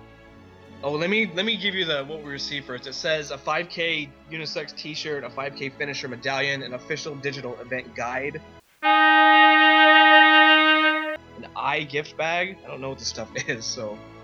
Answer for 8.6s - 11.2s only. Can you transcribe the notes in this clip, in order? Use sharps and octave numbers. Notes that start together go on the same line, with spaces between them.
D#4 D#5 G#5